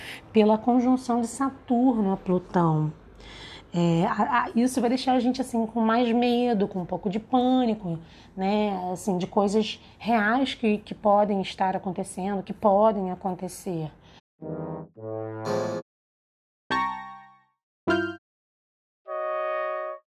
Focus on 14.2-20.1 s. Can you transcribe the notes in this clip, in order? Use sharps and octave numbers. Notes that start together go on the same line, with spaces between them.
E2 G2 D#3
A2
E2 G#2 F3
C2 G5 A5 A#5 C#6 A#6
G2 E4 F4 F6 G6
F#4 C#5 D#5